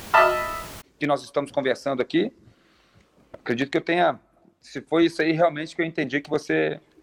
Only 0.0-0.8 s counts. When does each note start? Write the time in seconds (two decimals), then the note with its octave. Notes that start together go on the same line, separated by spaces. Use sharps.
0.14 D#5 E5 A5 B5 F6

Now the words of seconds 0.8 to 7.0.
que nós estamos conversando aqui. Acredito que eu tenha. Se foi isso aí realmente que eu entendi que você,